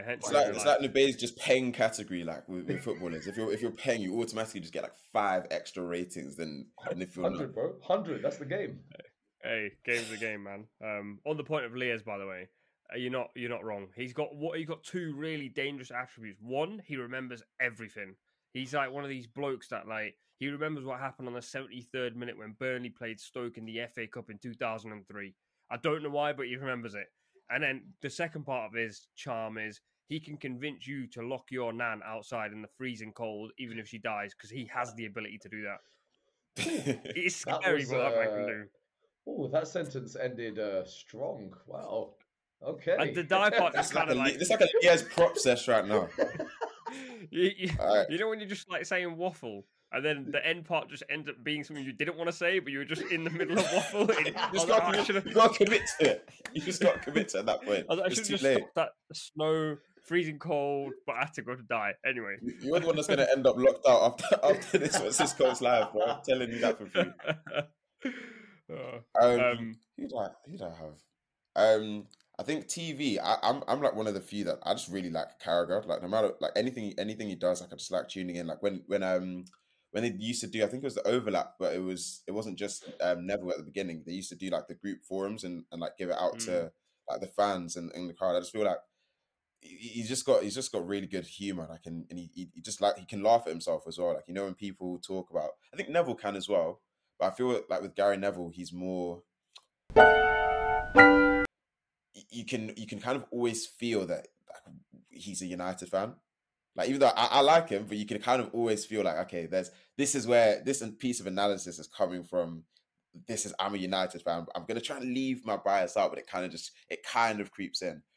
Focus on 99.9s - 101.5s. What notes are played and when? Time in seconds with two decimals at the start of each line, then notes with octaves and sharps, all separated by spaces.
99.96 A4 D#5 F5 F#5 F#6
100.95 D4 B4 G5 F6 B6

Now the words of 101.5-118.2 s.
You can you can kind of always feel that like, he's a United fan. Like even though I, I like him, but you can kind of always feel like okay, there's this is where this piece of analysis is coming from. This is I'm a United fan. I'm gonna try and leave my bias out, but it kind of just it kind of creeps in.